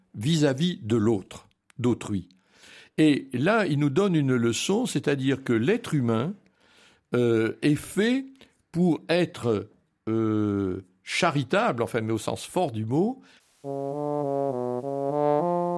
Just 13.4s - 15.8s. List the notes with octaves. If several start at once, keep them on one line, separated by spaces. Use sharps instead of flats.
C#3
D3
C#3
B2
C#3
D3
F3